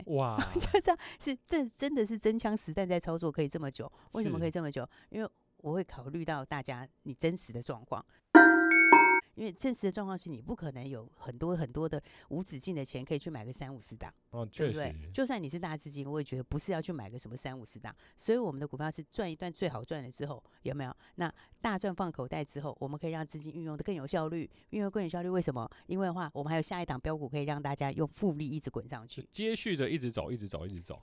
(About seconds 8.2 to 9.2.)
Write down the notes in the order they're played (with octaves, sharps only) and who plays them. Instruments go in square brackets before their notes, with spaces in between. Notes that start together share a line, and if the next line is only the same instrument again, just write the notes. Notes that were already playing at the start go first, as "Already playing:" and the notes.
[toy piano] E4 F#4 F5 [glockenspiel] F6 G6
[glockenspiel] C#7
[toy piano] F#4 A#5